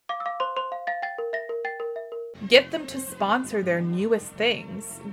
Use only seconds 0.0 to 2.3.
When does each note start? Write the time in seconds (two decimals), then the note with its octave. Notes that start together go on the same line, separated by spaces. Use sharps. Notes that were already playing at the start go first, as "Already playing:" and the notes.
0.09 F5 D6
0.20 E6
0.26 F5 D6
0.40 C5 C6
0.56 C5 C6
0.72 F5
0.87 F5 A6
1.02 G5 A6
1.18 A#4
1.33 E5 A#6
1.49 A#4
1.65 G5 A6
1.80 A#4
1.96 E5
2.12 A#4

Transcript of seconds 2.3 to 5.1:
Get them to sponsor their newest things.